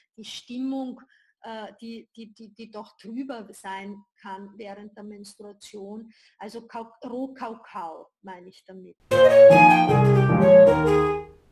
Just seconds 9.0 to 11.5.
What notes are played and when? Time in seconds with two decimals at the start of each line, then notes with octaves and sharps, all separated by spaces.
9.11 A#2 C5
9.24 D#5
9.30 C#5
9.50 F3 A#3 D#4 G#5
9.70 G5
9.89 C2 G#4
10.04 G#4
10.14 G4
10.28 A#2 F3 G#3
10.41 C#5
10.66 D#2 A#4
10.86 G#4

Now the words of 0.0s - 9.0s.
die Stimmung die, die, die, die doch drüber sein kann während der Menstruation. Also Rohkaukau meine ich damit.